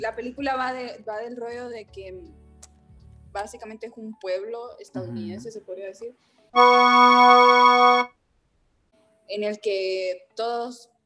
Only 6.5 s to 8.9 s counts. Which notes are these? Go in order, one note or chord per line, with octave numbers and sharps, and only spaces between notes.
B3 C#6